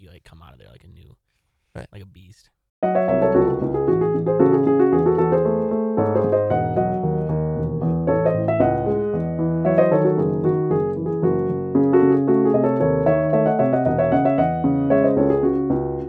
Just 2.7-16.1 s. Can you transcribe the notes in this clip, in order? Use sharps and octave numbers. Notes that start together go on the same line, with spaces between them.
F#3 D#5 F#5
C#5 E5
C2 C#5 E5
A4 C#5
C#2 F#4 A4
F#4
C#2
G#4
A1 F#4
G#4
A1
G#4 C5
C#3 F#4 A4
G#4
C#3 G#4
F#4
E2 G#4
F#4 A4
E2 F#4 A4
G#4 C5
A3
A3
G#2 A4 C#5
G#4 C5
G#2
C5 D#5
E1 D#5 F#5
F#3 D#5 F#5
D#2
D#2
E1
E2
A1 A4 C#5
C5 D#5
A2
E5
C#2 D#5 F#5
G#3
E2
E3
F#3 C#5 E5
C5 D#5
D#3 A4 C#5
F#4 A4
F#1 G#4
D#3 F#4
F#1 G#4
E3
G#4
F#1 F#4
F#1
C#3 G#4
F#4 A4
C#3
G#4
A3 F#4
G#4
C3 D#5
A4 C#5
D#2 A4 C#5
D#3 C#5 E5
A3 C#5 E5
D#5 F#5
C3 C#5 E5
D#5 F#5
E1 D#5 F#5
C#5 E5
C#3 D#5 F#5
C#5 E5
E2 D#5 F#5
C#3
G#3 C#5 E5
C5 D#5
C#2 A4 C#5
G#4
C#3 F#4
C#2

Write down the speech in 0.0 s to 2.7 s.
You like come out of there like a new, Right. like a beast.